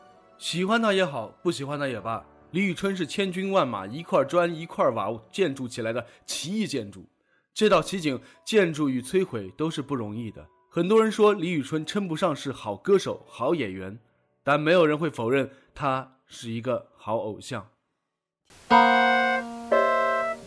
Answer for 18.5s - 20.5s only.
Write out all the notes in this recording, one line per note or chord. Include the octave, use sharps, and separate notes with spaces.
A#3 C5 F#5 A#5 B5 D#6
G4 C5 C#5 D#5 E5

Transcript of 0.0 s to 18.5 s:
喜欢他也好，不喜欢他也罢，李宇春是千军万马、一块砖一块瓦建筑起来的奇异建筑。这道奇景，建筑与摧毁都是不容易的。很多人说李宇春称不上是好歌手、好演员，但没有人会否认他是一个好偶像。